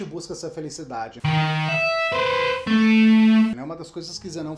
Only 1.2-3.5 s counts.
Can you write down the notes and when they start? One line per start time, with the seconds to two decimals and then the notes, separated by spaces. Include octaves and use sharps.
1.25 D#3
1.69 E5
2.12 B4 C5
2.67 A3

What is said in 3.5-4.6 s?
Né? Uma das coisas que Zenão